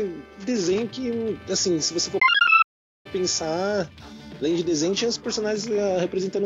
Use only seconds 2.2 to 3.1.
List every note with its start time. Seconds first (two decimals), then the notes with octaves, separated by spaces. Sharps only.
2.22 C6
2.28 F6
2.34 G#6
2.41 F6
2.47 E6